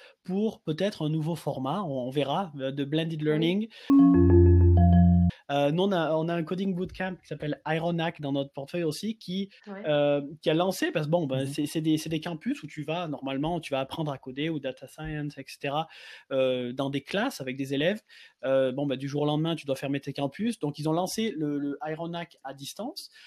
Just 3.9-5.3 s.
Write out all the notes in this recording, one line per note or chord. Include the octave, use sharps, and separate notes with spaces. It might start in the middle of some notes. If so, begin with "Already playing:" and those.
Already playing: C#4
F3
F2
F2
F2
F2
F3
F3